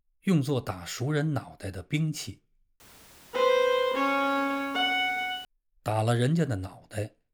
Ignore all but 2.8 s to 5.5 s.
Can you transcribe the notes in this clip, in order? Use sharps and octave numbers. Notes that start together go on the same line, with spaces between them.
B4 C5
C#4 C#5
F#5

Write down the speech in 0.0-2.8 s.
用作打熟人脑袋的兵器。